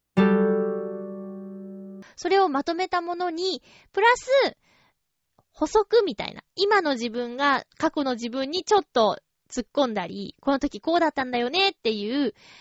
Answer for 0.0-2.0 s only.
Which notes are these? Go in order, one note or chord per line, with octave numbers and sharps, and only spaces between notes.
G3 F#4 G4 A4